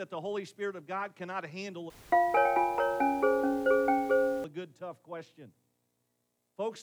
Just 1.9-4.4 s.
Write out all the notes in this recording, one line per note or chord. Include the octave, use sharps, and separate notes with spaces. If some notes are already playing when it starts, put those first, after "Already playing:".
F4 F5
A#4 C#5 G#5
G5
F4 G#5
A#4 C#5 A#5
C#4 G#5
G#4 C5
C#4
G#4 C5
C#4 G5
G#4 C5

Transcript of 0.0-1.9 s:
that the Holy Spirit of God cannot handle